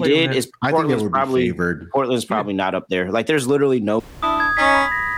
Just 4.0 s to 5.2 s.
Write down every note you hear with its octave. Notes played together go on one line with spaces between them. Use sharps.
D4 E4 D#6
G#6
C#4 D#4 B6
B5
A#6